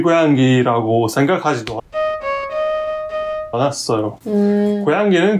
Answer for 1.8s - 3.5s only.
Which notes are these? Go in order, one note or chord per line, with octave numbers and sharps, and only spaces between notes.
D#5
C#5
D#5
D#5